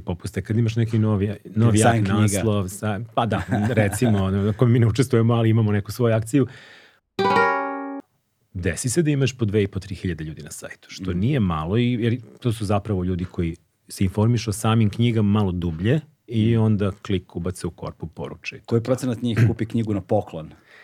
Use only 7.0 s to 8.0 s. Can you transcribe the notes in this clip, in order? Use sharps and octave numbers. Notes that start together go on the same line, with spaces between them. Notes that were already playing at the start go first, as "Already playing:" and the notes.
G4
B4
C#4
A#4
C#5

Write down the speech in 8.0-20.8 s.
desi se da imaš po 2 i po 3 hiljade ljudi na sajtu, što mm. nije malo, i, jer to su zapravo ljudi koji se informišu o samim knjigama malo dublje i onda klik ubace u korpu poruče. Koji procenat njih kupi knjigu na poklon?